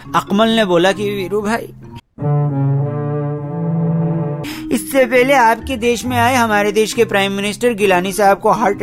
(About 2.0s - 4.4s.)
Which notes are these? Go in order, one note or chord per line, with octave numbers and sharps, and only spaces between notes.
A#2 D3
C#3
D3
A#2 D3 E3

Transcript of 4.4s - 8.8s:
इससे पहले आपके देश में आए हमारे देश के प्राइम मिनिस्टर गिलानी साहब को हार्ट